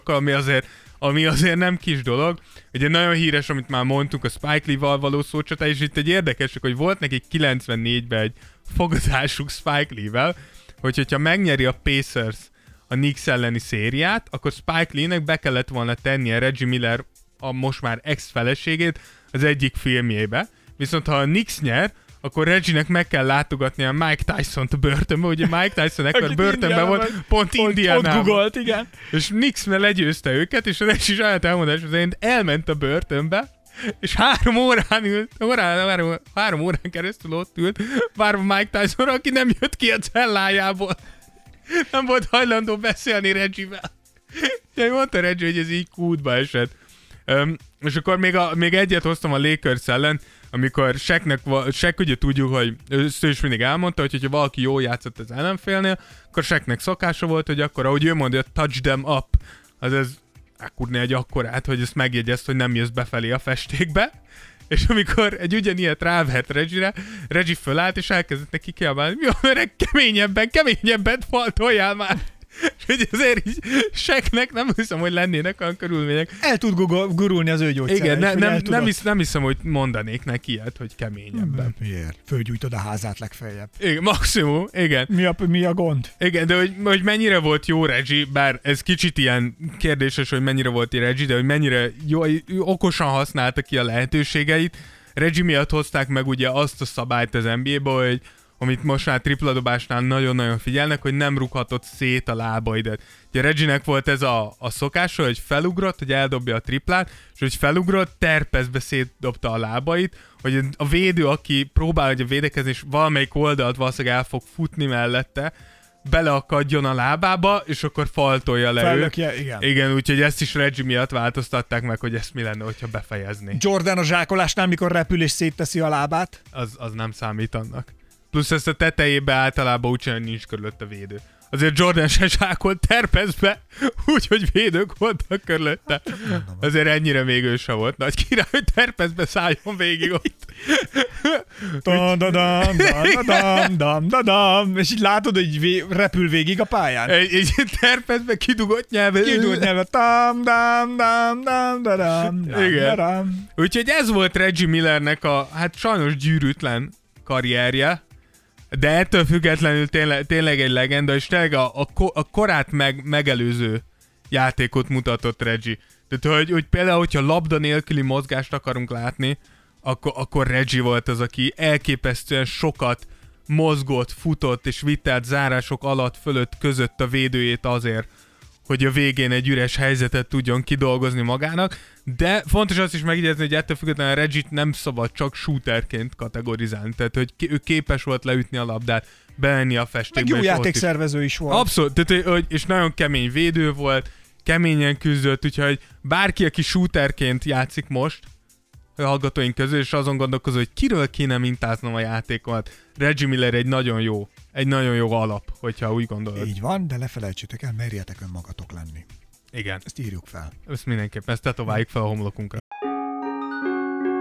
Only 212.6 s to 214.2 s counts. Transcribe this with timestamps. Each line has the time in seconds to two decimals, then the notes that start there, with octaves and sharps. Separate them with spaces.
212.71 G#5
212.82 C#4 G#4 F#5
213.22 C#4 G#4 A#5
213.42 D#6
213.51 F#6
213.62 C#4 F#4
214.01 C#4 F#4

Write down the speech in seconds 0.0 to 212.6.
ami azért ami azért nem kis dolog. Ugye nagyon híres, amit már mondtunk, a Spike Lee-val való szócsata, és itt egy érdekes, hogy volt nekik 94-ben egy fogadásuk Spike Lee-vel, hogy hogyha megnyeri a Pacers a Knicks elleni szériát, akkor Spike Lee-nek be kellett volna tennie Reggie Miller a most már ex-feleségét az egyik filmjébe. Viszont ha a Knicks nyer, akkor Reggie-nek meg kell látogatnia Mike Tyson-t a börtönbe, ugye Mike Tyson ekkor börtönben volt, pont, pont Pont Indiánában. googolt, igen. És Nix legyőzte őket, és a Reggie saját elmondás szerint elment a börtönbe, és három órán ült, órán, három, három órán keresztül ott ült, várva Mike Tyson, aki nem jött ki a cellájából. Nem volt hajlandó beszélni Reggie-vel. Ja, mondta Reggie, hogy ez így kútba esett. Um, és akkor még, a, még egyet hoztam a Lakers ellen, amikor Seknek, Sek ugye tudjuk, hogy ő is mindig elmondta, hogy ha valaki jól játszott az ellenfélnél, akkor Seknek szokása volt, hogy akkor, ahogy ő mondja, touch them up, az ez elkudni egy akkorát, hogy ezt megjegyezt, hogy nem jössz befelé a festékbe. És amikor egy ugyanilyet rávert Reggie-re, Reggie fölállt, és elkezdett neki kiabálni, mi van, öreg, keményebben, keményebben faltoljál már. Hogy azért így seknek nem hiszem, hogy lennének olyan körülmények. El tud gurulni az ő gyógyszere. Igen, ne, nem, nem, hisz, nem hiszem, hogy mondanék neki ilyet, hogy keményebben. Miért? Fölgyújtod a házát legfeljebb. Igen, maximum, igen. Mi a, mi a gond? Igen, de hogy, hogy mennyire volt jó Reggie, bár ez kicsit ilyen kérdéses, hogy mennyire volt Reggie, de hogy mennyire jó, okosan használta ki a lehetőségeit. Reggie miatt hozták meg ugye azt a szabályt az NBA-ba, hogy amit most már tripladobásnál nagyon-nagyon figyelnek, hogy nem rughatott szét a lábaidat. Ugye Reggie-nek volt ez a, a szokása, hogy felugrott, hogy eldobja a triplát, és hogy felugrott, terpezbe szétdobta a lábait, hogy a védő, aki próbál ugye védekezni, és valamelyik oldalt valószínűleg el fog futni mellette, beleakadjon a lábába, és akkor faltolja le őt. Fellökje, igen. Igen, úgyhogy ezt is Reggie miatt változtatták meg, hogy ezt mi lenne, hogyha befejezni. Jordan a zsákolásnál, mikor repül és szétteszi a lábát. Az, az nem számít annak. Plusz ezt a tetejébe általában úgy csinálni, nincs körülött a védő. Azért Jordan se zsákolt terpezbe, úgyhogy védők voltak körülötte. Azért ennyire még ő se volt nagy király, hogy terpezbe szálljon végig ott. Dam, dam, dam, dam, dam, dam, dam, dam, és így látod, hogy vé- repül végig a pályán. Egy, egy terpezbe kidugott nyelve. Kidult nyelve. Tam, dam, dam, dam, da, dam, dam, Igen. da, dam. Úgyhogy ez volt Reggie Millernek a, hát sajnos gyűrűtlen karrierje, de ettől függetlenül tényleg, tényleg egy legenda, és tényleg a, a, ko- a korát meg, megelőző játékot mutatott Reggie. Tehát, hogy, hogy például, hogyha labda nélküli mozgást akarunk látni, akkor, akkor Reggie volt az, aki elképesztően sokat mozgott, futott és vitt át zárások alatt fölött között a védőjét azért, hogy a végén egy üres helyzetet tudjon kidolgozni magának, de fontos azt is megjegyezni, hogy ettől függetlenül Regit nem szabad csak shooterként kategorizálni, tehát hogy ő képes volt leütni a labdát, bemenni a Meg festékbe. jó és ott is- játékszervező is volt. Abszolút, tehát, hogy, és nagyon kemény védő volt, keményen küzdött, úgyhogy bárki, aki shooterként játszik most, a hallgatóink közül, és azon gondolkozó, hogy kiről kéne mintáznom a játékomat. Reggie Miller egy nagyon jó, egy nagyon jó alap, hogyha úgy gondolod. Így van, de ne felejtsétek el, merjetek önmagatok lenni. Igen, Ezt írjuk fel. ezt mindenképpen, ezt tetováljuk fel a homlokunkra.